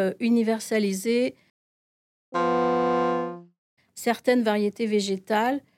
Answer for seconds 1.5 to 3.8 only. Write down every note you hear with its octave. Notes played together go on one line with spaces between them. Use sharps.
F3 B3